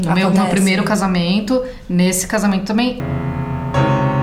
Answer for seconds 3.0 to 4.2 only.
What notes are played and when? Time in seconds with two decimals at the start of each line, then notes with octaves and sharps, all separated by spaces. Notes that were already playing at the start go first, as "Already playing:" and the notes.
Already playing: F1 E2 C#3 E3
3.74 C#2 C3 D#3 C#5